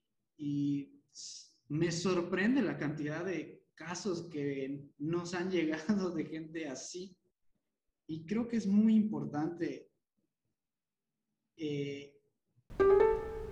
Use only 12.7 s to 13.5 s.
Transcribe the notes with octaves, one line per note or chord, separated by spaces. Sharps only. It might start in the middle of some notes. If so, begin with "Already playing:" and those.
G4
G#4
A4